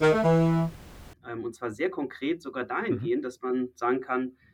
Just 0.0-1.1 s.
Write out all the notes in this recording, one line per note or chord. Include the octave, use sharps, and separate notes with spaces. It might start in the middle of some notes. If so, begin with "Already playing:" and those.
D#3
A3
E3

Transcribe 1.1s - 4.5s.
Ähm, und zwar sehr konkret sogar dahingehend, mhm. dass man sagen kann,